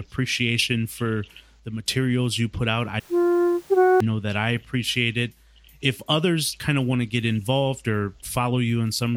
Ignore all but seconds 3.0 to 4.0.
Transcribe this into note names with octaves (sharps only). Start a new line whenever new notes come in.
F4
G4
F#4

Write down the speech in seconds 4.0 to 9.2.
know that I appreciate it. If others kind of want to get involved or follow you in some